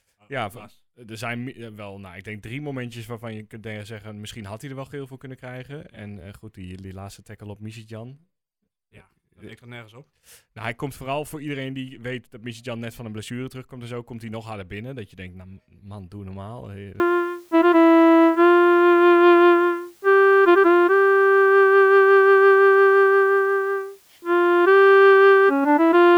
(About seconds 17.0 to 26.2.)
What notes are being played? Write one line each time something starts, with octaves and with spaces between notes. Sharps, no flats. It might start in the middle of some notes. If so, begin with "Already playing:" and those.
Already playing: F4
E4
F4
E4
F4
G4
F4
G4
F4
G4
F4
G4
C#4
D4
E4
F4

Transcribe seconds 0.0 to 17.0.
Ja, er zijn wel, nou, ik denk drie momentjes waarvan je kunt zeggen... misschien had hij er wel geel voor kunnen krijgen. En goed, die, die laatste tackle op Misitjan. Ja. Dat lijkt er nergens op. Nou, hij komt vooral voor iedereen die weet dat Michijan net van een blessure terugkomt en zo, komt hij nog harder binnen. Dat je denkt, nou man, doe normaal.